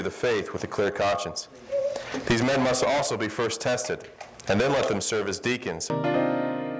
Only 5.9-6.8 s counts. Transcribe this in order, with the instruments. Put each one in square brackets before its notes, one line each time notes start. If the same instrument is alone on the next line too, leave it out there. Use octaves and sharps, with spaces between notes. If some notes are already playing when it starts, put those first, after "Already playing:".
Already playing: [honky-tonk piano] C3 D#3 A#3 [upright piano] A#4 D5
[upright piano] D4 F4
C4 D#4